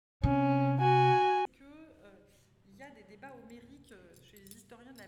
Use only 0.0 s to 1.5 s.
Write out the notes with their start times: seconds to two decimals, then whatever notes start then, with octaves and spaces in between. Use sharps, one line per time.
0.24 C3 C#4
0.80 F#4 G#5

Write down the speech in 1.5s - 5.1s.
que il y a des débats homériques chez les historiens de la